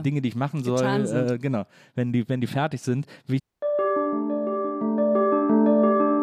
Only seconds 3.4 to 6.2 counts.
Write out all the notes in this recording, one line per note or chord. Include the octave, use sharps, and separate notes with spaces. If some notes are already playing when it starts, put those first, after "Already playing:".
D5
G4
D4
A3
D5
G4
D4
A3
D5
G4
D4
A3
D5
G4
D4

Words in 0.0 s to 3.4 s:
Dinge, die ich machen soll, äh, genau, wenn die, wenn die fertig sind, will ich